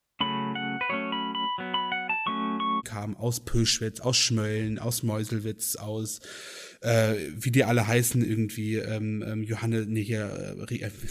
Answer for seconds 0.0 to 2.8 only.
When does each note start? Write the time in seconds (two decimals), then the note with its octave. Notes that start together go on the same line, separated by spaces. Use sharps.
0.21 C#3 F#3 A3 C#4 B5
0.55 F#5
0.81 B4
0.89 F#3 A3 C#4 C#5
1.12 B5
1.35 B5
1.58 F#3 B3
1.74 B5
1.92 F#5
2.09 A5
2.26 F#3 A3 C#4 C#6
2.60 C#6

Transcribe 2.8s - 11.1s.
kamen, aus Pöschwitz, aus Schmölln, aus Meuselwitz, aus, äh, wie die alle heißen irgendwie, ähm, ähm, Johanne, nee, hier, äh, äh,